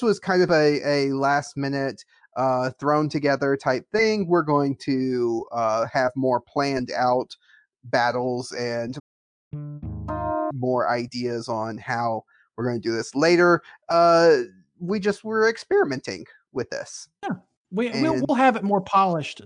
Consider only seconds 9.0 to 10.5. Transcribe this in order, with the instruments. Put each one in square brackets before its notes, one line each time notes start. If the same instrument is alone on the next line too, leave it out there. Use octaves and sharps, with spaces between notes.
[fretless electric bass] D3
D#2 G#2
[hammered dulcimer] D#4 F4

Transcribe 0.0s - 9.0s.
was kind of a, a last minute uh thrown together type thing. We're going to uh have more planned out battles and